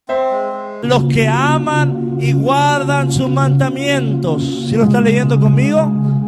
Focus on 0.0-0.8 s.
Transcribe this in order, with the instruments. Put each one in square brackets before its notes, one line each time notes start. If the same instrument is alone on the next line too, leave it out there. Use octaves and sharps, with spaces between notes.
[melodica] C4 [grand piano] C5 E5
[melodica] G#3
G#3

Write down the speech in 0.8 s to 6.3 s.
los que aman y guardan sus mandamientos. ¿Si lo está leyendo conmigo?